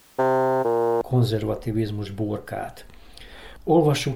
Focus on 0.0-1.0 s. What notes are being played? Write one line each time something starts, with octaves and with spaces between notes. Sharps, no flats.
C3
A#2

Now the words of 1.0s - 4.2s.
konzervativizmus burkát. Olvassuk